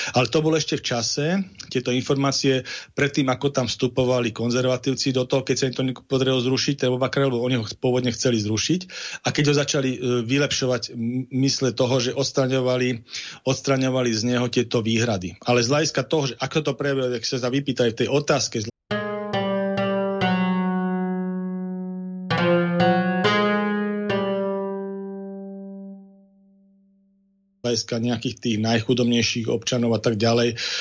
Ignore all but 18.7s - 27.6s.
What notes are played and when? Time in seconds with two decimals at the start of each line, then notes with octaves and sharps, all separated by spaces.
18.91 G#3
19.33 G3
19.77 G3
20.21 F#3
22.30 E3
22.38 F3
22.80 F#3
23.24 G#3
24.10 G3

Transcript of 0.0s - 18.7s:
Ale to bolo ešte v čase, tieto informácie predtým, ako tam vstupovali konzervatívci do toho, keď sa im to podarilo zrušiť, ten Obamacare, lebo oni ho pôvodne chceli zrušiť a keď ho začali eh, vylepšovať mysle toho, že odstraňovali odstraňovali, odstraňovali z neho tieto výhrady. Ale z hľadiska toho, že ako to prejavilo, ak sa vypýtajú v tej otázke z